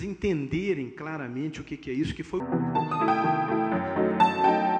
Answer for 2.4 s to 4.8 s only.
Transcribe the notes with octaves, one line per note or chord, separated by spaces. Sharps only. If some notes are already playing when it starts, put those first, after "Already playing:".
Already playing: E2 C3 E3 B3
C3 E3 B3
D#3 A5
D#6
A3 E4
G5
D#3
A3 E4
F#2
F#3 A3 D#4
F#2 A5
F#3 A3 D#4 G5